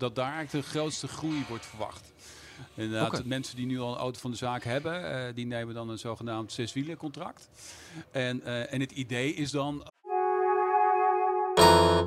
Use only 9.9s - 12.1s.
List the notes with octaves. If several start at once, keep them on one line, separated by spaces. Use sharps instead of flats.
F#4 G#4 G#5
F2 E3 A#5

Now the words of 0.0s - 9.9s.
dat daar eigenlijk de grootste groei wordt verwacht. Inderdaad, de mensen die nu al een auto van de zaak hebben, eh, die nemen dan een zogenaamd zeswielencontract. En, eh, en het idee is dan